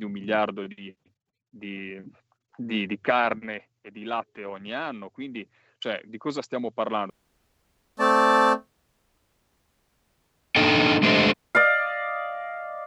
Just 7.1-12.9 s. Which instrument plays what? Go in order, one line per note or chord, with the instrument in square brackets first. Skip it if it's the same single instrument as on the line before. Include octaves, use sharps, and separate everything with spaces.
[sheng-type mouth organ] A3 C4 D5 A5
[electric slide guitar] A#3 D4 D#4 A4 G5
G#3 A3 D4 G4 C5 D#5
[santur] D5 D#5 F5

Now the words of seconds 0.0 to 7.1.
di un miliardo di, di, di, di, carne e di latte ogni anno, quindi cioè, di cosa stiamo parlando?